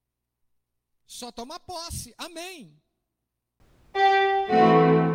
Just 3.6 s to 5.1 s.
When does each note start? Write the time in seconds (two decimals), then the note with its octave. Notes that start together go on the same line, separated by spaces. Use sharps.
3.95 G4
4.50 E3 A3 C4 F#4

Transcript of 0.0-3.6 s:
Só toma posse. Amém.